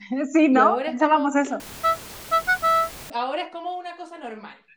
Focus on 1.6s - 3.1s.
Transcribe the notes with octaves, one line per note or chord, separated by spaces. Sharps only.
E5
E5
F#5
E5